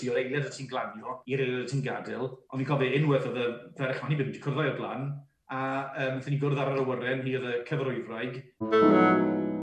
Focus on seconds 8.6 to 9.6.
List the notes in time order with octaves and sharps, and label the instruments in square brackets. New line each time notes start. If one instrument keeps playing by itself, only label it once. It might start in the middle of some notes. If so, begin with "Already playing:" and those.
Already playing: [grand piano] A2
[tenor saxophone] A3
[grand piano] F3 G#3 B3 D#4
[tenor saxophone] F#3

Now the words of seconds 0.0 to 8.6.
ti o'r eiliad o ti'n glanio, i'r eiliad o ti'n gadael, ond fi'n cofio unwaith oedd y ferch ma'n i byd wedi cwrddau o blaen, a um, ni gwrdd ar yr awyren, hi oedd y cyfarwyfraig,